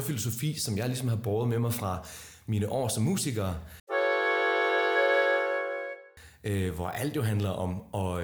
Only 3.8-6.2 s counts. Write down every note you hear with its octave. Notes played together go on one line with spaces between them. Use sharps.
F4 G4 A4 B4 C#5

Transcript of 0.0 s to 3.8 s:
filosofi, som jeg ligesom har båret med mig fra mine år som musiker,